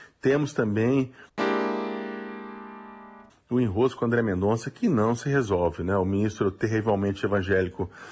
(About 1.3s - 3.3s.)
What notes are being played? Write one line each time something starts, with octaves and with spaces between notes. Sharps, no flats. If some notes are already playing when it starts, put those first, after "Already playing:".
G#3 A#3 D4 E4 G4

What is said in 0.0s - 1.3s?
temos também